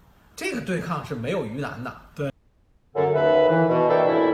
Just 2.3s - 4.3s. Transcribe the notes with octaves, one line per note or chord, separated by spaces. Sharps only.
F#2 D3
D#2 B4 E5
E3
B2
A#3 D4 E4 A4 E5 G5
F2 A2 E3 E4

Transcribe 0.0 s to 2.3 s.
这个对抗是没有鱼腩的，对。